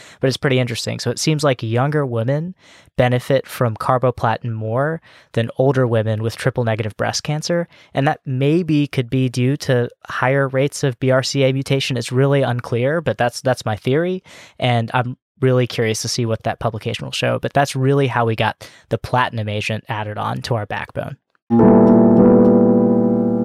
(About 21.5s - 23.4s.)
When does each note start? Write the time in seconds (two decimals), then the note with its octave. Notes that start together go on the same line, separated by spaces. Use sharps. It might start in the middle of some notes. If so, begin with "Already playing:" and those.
Already playing: A#2
21.59 G3 B3 E4 A4
21.89 A#2
22.18 G3 B3 E4 A4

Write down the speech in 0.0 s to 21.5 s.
But it's pretty interesting. So it seems like younger women benefit from carboplatin more than older women with triple negative breast cancer, and that maybe could be due to higher rates of BRCA mutation. It's really unclear, but that's that's my theory, and I'm really curious to see what that publication will show. But that's really how we got the platinum agent added on to our backbone.